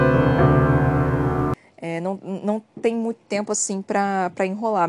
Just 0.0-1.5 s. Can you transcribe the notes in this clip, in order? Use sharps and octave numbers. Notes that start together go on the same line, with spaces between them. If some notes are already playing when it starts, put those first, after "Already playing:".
Already playing: D2 C3 B4 C5
E1
D2 C3